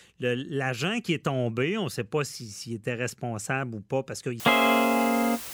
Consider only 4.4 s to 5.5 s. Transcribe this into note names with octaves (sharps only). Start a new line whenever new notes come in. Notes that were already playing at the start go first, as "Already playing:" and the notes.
A#3 C#4 G#4 C5 E5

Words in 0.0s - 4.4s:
L'agent qui est tombé, on ne sait pas s'il était responsable ou pas parce qu'il